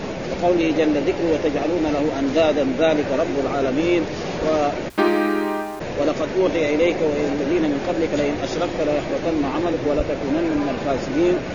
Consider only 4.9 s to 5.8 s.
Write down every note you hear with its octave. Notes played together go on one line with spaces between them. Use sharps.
G#3 D#4 F4 G4